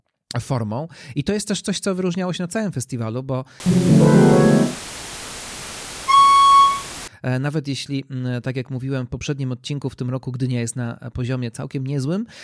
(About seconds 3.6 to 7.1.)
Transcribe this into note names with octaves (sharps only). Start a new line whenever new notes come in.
C3 F3 F#3
D3 D#3 F3 A3
D#4 A4 B4 C5
F3 G#3 B3 G4 A4
C#5
A3
C#6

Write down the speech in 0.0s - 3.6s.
formą. I to jest też coś, co wyróżniało się na całym festiwalu, bo